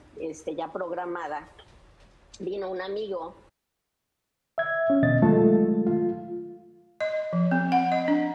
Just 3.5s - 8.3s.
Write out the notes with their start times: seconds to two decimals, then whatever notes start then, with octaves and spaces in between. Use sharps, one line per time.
4.58 E5 G#6
4.90 C#4
5.03 E2 B2 D3 D#5 A6
5.22 D#3 F#3 G#3 A3 F4 A4
5.87 F4
7.01 D#5
7.33 F3
7.51 C4
7.72 F#5
7.92 D#5
8.08 D4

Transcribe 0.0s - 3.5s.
este, ya programada, vino un amigo